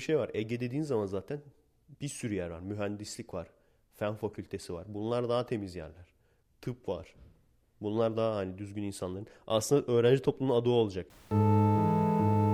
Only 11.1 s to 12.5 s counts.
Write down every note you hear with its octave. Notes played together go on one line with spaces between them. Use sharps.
G#2 A4
E3 G#3
G#2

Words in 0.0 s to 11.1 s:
bir şey var. Ege dediğin zaman zaten bir sürü yer var. Mühendislik var. Fen fakültesi var. Bunlar daha temiz yerler. Tıp var. Bunlar daha hani düzgün insanların. Aslında öğrenci toplumunun adı olacak.